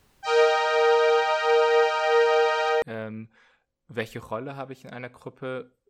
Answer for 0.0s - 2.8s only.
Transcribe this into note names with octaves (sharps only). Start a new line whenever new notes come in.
A#4 D#5 G5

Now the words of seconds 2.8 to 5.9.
Ähm, welche Rolle habe ich in einer Gruppe?